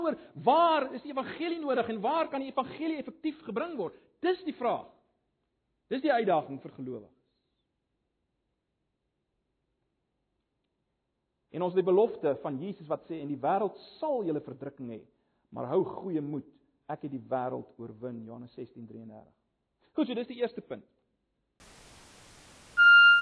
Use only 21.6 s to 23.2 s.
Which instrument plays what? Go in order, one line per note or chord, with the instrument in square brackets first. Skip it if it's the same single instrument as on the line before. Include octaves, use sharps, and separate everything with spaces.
[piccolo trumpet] F6